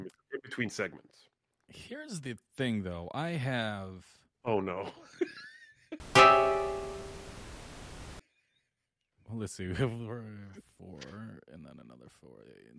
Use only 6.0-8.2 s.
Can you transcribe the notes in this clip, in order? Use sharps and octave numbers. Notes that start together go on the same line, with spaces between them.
G4 G#4 C#5 D5 E5 G#5